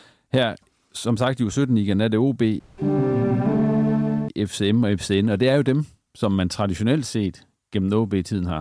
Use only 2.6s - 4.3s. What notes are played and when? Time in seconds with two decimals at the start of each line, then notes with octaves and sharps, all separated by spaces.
2.81 D3 G3
2.98 C3
3.14 A#2
3.29 C3
3.45 D3 A3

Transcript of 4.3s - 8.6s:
FCM og FCN, og det er jo dem, som man traditionelt set gennem OB-tiden har,